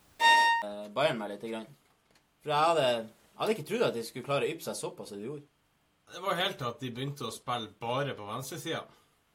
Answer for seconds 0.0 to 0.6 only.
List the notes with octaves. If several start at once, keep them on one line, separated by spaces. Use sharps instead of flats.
A#5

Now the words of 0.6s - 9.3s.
Bayern meg litt. Grann. For jeg hadde, jeg hadde ikke trodd at de skulle klare å yppe seg såpass som de gjorde. Det var helt til at de begynte å spille bare på venstresida.